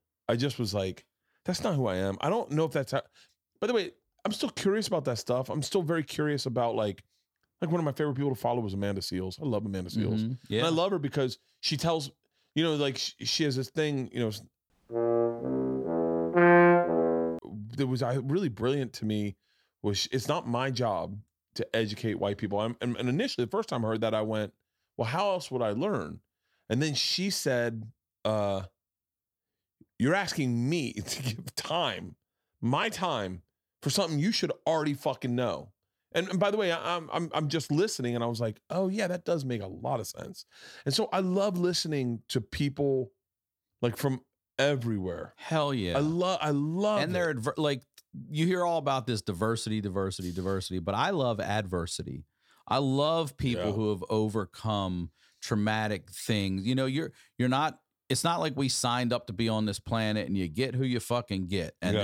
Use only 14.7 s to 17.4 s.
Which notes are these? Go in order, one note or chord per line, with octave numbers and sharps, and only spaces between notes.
A#2
C2
E2
F3
E2